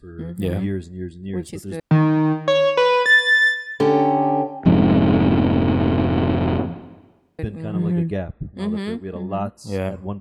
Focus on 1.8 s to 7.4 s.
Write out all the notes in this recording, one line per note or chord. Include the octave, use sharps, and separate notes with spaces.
D#3
C#5
B4
A6
D3 C#4 G4
F1 F2 G#2